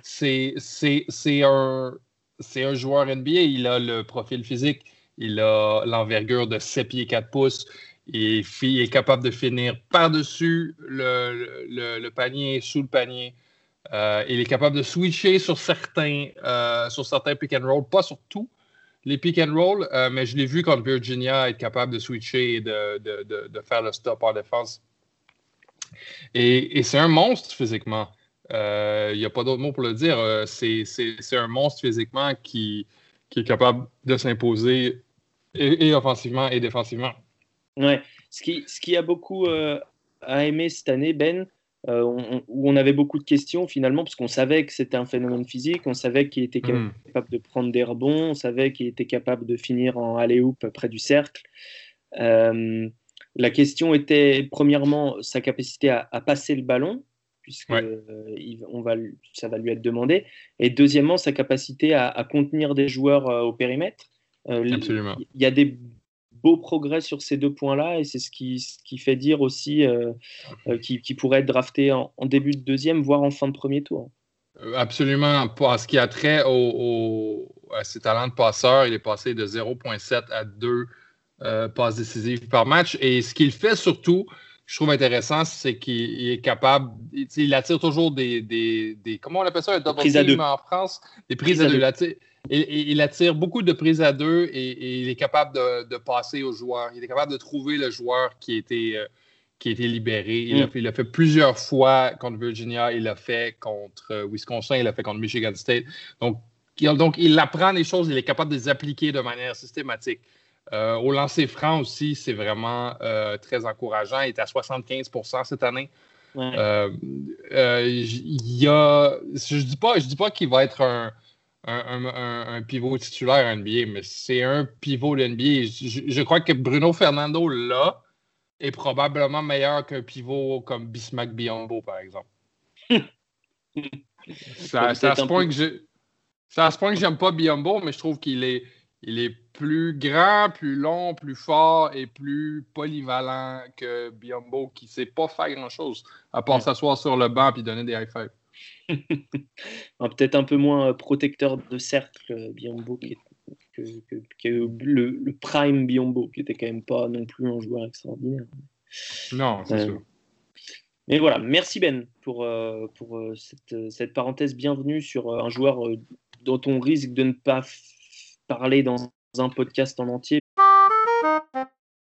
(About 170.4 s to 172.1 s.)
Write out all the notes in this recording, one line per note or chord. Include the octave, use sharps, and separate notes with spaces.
G4
A4
A#4
D#4
C4